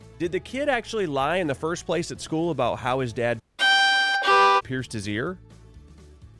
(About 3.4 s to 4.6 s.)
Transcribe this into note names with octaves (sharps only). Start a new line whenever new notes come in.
G5
G4 B4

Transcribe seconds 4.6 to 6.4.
pierced his ear?